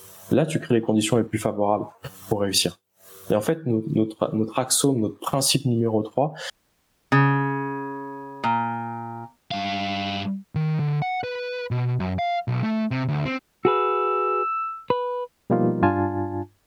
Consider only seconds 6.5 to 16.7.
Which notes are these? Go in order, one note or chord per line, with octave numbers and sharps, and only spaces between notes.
C#3
A#2
G2 F5
D#3
D3
F#5
B4
B2
F#2
F5
B1
A3
C3
D2
C4
F#4 G#4 B4 E6
B4
B2 F3 G3 A#3 D#4 F4
G2 D4 F4 G#5 A5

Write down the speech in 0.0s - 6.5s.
Là, tu crées les conditions les plus favorables pour réussir. Et en fait, notre, notre axiome, notre principe numéro 3,